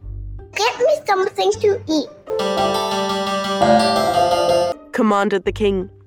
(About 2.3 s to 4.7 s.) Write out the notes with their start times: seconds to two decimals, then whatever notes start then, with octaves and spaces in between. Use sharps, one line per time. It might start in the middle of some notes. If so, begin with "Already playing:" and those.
Already playing: A4 C5
2.39 G3
2.57 G3 E5 G5
2.74 A4
2.91 G3
3.10 G3
3.27 G3
3.44 G3
3.61 A2 D5 F5
3.80 G4
3.96 C4 E5
4.07 F5
4.14 F3 C5 E5
4.31 F3 D5 F5
4.48 F3 C5 E5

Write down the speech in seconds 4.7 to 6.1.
commanded the king.